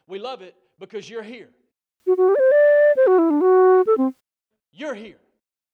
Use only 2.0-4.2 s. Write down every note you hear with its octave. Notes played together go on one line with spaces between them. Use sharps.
F#4
F#4
G4
D5
C5
D5
C5
F#4
E4
D4
F#4
A4
C4